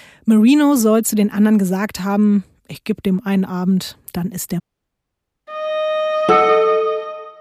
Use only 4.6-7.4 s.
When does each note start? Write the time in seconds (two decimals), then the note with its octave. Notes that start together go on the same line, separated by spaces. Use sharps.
5.52 D#5
6.29 A4 F#5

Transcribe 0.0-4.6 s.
Marino soll zu den anderen gesagt haben, ich gebe dem einen Abend, dann ist der